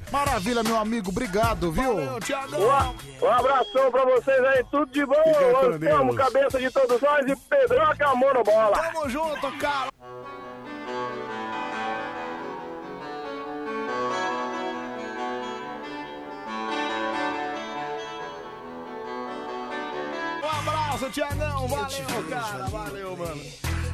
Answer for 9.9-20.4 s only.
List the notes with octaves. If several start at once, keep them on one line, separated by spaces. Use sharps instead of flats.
B2
G3 C#4
B2
A3 D4
B2
A3 D4
A2
E3 B3 D4
A2
E3 B3 D4
E2
C#3 F#3
E2
C#3 F#3
D3
A3 C#4
D3
A3 C#4
B2
F#3 B3 E4
B2
F#3 B3 E4
B2
A3 E4
B2
A3 E4
D2
C#3 G3 D4
D2
C#3 G3 D4
A2
F#3 A3 D4
A2
F#3 A3 D4
D3
A3 E4
D3
A3 E4
E2
B2 A3
E2
B2 A3
B2
F#3 A3 D4
B2
F#3 A3 D4
D2
D3 A3 E4